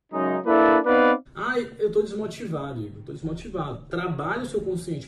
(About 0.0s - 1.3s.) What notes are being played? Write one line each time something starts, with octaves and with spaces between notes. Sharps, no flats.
F#2 C#3 F#3 G#3 D#4
A#3 D4 E4 A4 B4 D5
B3 C4 D#4 B4 D5 F5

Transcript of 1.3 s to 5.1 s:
Ah, eu estou desmotivado, Igor, estou desmotivado. Trabalhe o seu consciente.